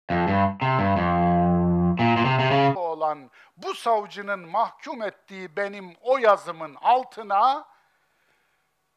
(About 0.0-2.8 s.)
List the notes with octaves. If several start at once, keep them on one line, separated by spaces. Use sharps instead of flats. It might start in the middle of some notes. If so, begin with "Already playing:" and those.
F2
G2
C3
G2
F2
A#2
A#2
C3
C3
C#3